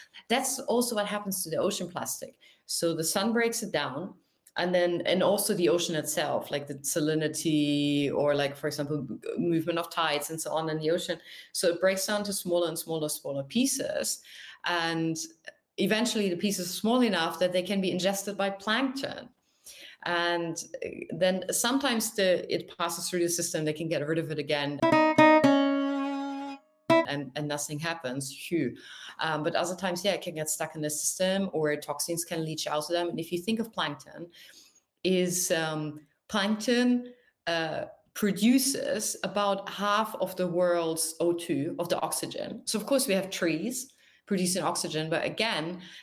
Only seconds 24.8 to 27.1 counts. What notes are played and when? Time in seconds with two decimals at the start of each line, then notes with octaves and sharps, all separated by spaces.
24.82 E4
24.92 D#4
25.18 D#4
25.44 C#4
26.90 E4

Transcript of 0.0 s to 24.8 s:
That's also what happens to the ocean plastic so the sun breaks it down and then and also the ocean itself like the salinity or like for example movement of tides and so on in the ocean. So it breaks down to smaller and smaller smaller pieces and eventually the pieces are small enough that they can be ingested by plankton. And then sometimes the it passes through the system they can get rid of it again